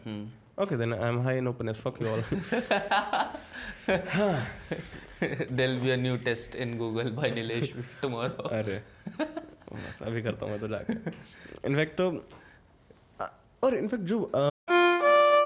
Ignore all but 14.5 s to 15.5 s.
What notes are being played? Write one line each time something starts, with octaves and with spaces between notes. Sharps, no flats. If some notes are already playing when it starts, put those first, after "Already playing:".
F4
D5